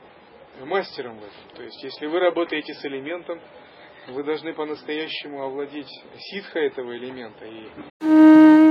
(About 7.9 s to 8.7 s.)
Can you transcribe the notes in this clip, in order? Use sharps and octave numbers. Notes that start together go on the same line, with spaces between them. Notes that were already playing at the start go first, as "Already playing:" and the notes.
D#4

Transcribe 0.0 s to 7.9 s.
мастером в этом. То есть, если вы работаете с элементом, вы должны по-настоящему овладеть ситхой этого элемента и